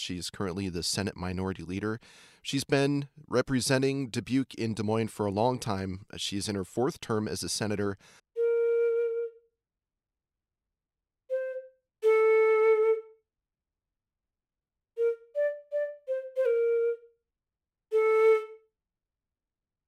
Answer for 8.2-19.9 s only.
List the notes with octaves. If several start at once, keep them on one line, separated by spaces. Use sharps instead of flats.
A#4
C5
A4
A#4
D5
D5
C5
C5
A#4
A4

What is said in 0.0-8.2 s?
She's currently the Senate Minority Leader. She's been representing Dubuque in Des Moines for a long time. She's in her fourth term as a senator,